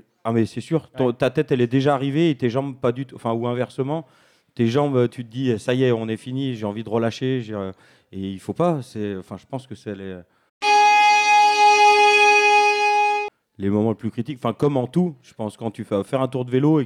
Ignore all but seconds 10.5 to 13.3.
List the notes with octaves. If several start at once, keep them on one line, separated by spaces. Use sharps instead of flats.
G#4 G#5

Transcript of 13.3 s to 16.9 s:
les moments les plus critiques. Enfin comme en tout, je pense quand tu fais faire un tour de vélo et